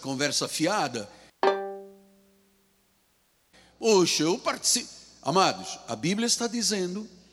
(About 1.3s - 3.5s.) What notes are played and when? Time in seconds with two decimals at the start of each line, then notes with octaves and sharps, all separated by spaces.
1.43 G3 D5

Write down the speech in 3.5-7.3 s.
Poxa, eu participo. Amados, a Bíblia está dizendo